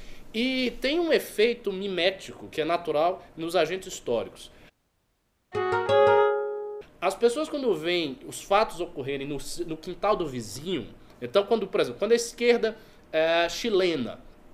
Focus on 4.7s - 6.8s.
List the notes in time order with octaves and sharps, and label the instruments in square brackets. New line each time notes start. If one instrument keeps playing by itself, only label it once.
[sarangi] F#4 [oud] G#4
[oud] A#4
[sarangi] G#4 [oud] C#5
[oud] A#4